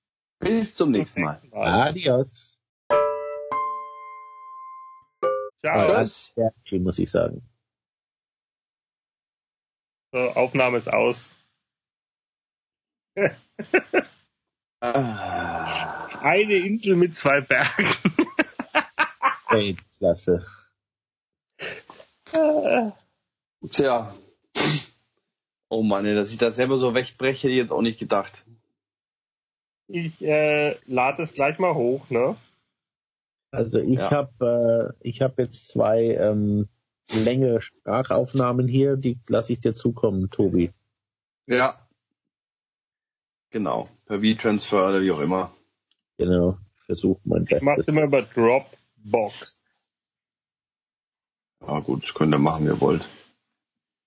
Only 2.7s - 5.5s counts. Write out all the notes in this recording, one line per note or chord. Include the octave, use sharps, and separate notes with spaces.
A4 D5 B5 E6
C6
G#4 C5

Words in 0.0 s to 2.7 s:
Bis zum nächsten Mal. Mal. Adios.